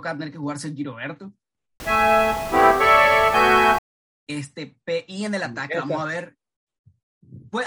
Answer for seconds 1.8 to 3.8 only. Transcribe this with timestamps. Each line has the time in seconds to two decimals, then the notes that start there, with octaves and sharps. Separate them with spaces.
1.87 A3 E5 G#5
2.52 G3 A3 B3 C4 E4 G4
2.80 A4 C#5 D5 E5 C#6
3.34 A3 B3 F#4 E5 G#5 G6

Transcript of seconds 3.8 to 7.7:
Este, y en el ataque, vamos a ver. Pues,